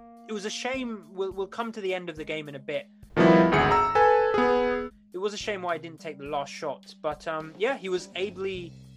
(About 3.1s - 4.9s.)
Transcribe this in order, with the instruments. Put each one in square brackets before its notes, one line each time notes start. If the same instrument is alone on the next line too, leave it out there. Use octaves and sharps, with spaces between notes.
[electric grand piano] D#3 F3 G3 B3 E4
G#1 D2 G#4 C#7
A#5 E6
A4 B4 G#5
B3 G#4